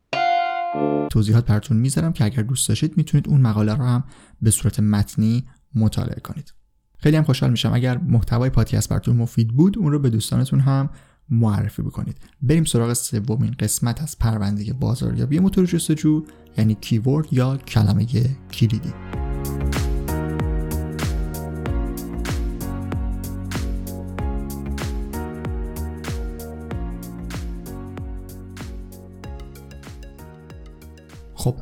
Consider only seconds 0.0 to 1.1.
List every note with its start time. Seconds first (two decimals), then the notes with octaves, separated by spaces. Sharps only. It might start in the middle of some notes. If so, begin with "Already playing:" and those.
0.13 F4 F5 F#5
0.74 D2 D4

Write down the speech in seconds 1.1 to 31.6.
توضیحات براتون می‌ذارم که اگر دوست داشتید می‌تونید اون مقاله رو هم به صورت متنی مطالعه کنید. خیلی هم خوشحال میشم. اگر محتوای پادکست براتون مفید بود اون رو به دوستانتون هم معرفی بکنید. بریم سراغ سومین قسمت از پرونده بازاریابی موتور جستجو یعنی کیورد یا کلمه کلیدی. خب